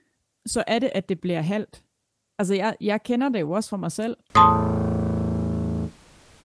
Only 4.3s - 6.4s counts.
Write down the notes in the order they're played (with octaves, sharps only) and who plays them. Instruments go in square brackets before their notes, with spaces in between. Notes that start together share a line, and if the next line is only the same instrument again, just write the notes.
[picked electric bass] E2 A2 [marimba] A5 C6 D#6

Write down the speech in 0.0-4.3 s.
så er det, at det bliver halvt. Altså jeg, jeg kender det jo også for mig selv.